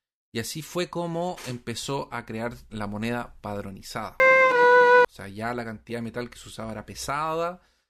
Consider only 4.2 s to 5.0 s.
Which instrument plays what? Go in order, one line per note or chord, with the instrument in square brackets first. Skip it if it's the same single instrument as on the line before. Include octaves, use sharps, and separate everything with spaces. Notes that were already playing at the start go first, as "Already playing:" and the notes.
Already playing: [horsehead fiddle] C5
B4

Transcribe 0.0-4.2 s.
Y así fue como empezó a crear la moneda padronizada.